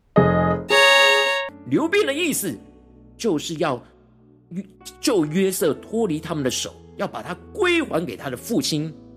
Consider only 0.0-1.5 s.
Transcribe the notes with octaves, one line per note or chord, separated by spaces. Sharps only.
F1 G#4 D#5
G#4 C#5 A#5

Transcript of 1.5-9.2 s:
流便的意思就是要。救约瑟脱离他们的手，要把他归还给他的父亲。